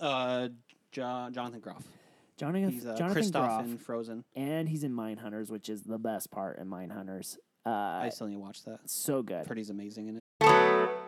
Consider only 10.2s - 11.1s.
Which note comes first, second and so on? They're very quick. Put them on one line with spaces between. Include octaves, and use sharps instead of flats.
A3 A4 B3 F#3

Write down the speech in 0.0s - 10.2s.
Uh, jo- Jonathan Groff. Jonathan, He's uh, Jonathan Groff, in Frozen. and he's in Mindhunters, which is the best part in Mindhunters. Uh, I still need to watch that. so good. Pretty's amazing in it.